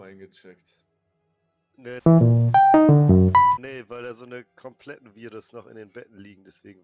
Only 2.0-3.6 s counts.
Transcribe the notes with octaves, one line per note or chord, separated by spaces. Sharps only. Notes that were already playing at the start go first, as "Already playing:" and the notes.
E3
A#2
G5
D#4
D3
F#2
B5